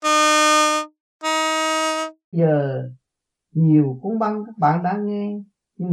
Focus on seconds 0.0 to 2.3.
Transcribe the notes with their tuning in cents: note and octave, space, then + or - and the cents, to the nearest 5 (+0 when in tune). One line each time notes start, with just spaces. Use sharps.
D#4 -35
D#4 +25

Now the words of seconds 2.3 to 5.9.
giờ, nhiều cuốn băng các bạn đã nghe. Nhưng